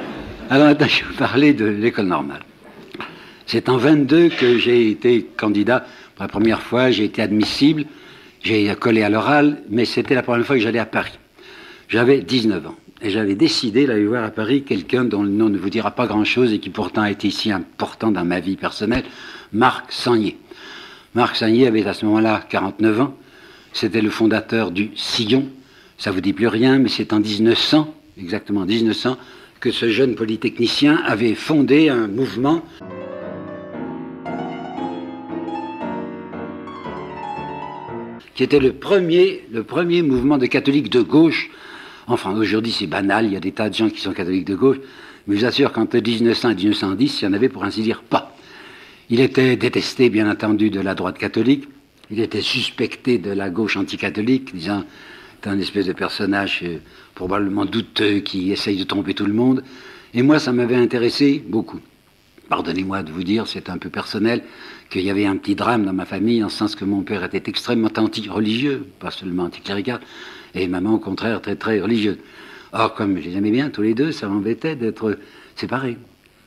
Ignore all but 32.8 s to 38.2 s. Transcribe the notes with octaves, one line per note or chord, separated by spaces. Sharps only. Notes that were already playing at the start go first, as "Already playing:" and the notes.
Already playing: G#1 F#2 D#3 F#3 E5
C5
C#5
D5
G#1 F#2 D#3 F#3 D#5
D5
E2 C3 D#3 F#3 A#3
E2 C3 D#3 F#3 A#3 F5
F#5
F5
F#5
A2 F3 A3 C4 D#4 G#5
A2 F3 A3 C4 D#4
G#5
A5
F#2 D#3 F#3 A#3 D4 A#5
F#2 D#3 F#3 A#3 D4
C#6
C6
D2 C#3 F#3 A3 B5
C6
A#5
A5
G#5
D2 C#3 F#3 A3 A5
A#5
B5
A#5
A#1 A#2 F3 A#3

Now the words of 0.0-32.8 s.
Alors maintenant, je vais vous parler de l'école normale. C'est en 22 que j'ai été candidat la première fois, j'ai été admissible, j'ai collé à l'oral, mais c'était la première fois que j'allais à Paris. J'avais 19 ans et j'avais décidé d'aller voir à Paris quelqu'un dont le nom ne vous dira pas grand-chose et qui pourtant a été ici important dans ma vie personnelle, Marc Sagnier. Marc Sagnier avait à ce moment-là 49 ans, c'était le fondateur du Sillon, ça vous dit plus rien, mais c'est en 1900, exactement 1900, que ce jeune polytechnicien avait fondé un mouvement